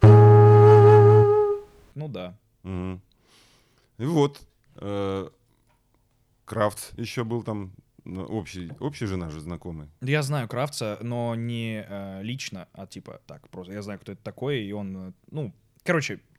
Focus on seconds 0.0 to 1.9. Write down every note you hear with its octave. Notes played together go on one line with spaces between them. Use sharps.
A2 G#4